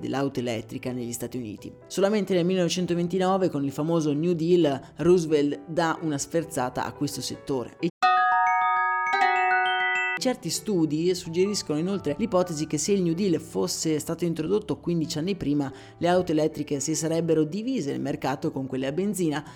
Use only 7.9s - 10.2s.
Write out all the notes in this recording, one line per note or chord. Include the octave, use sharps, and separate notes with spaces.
F#4 D#6
G#6
A#5
C#7
D#6
G#6
A#5
C#7
G4
F#4 B6
E7
F#6
G7
B6
E7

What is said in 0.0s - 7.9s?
dell'auto elettrica negli Stati Uniti. Solamente nel 1929, con il famoso New Deal, Roosevelt dà una sferzata a questo settore e